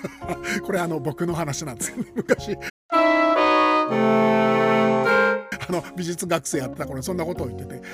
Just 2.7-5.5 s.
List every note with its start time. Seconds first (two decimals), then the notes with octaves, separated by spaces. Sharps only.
2.92 C#4 D#4 E4 E5
3.36 D#4 F#4 B4 C#5 D#5
3.88 C3 E3 A3
5.05 G#3 A4 A#4 C5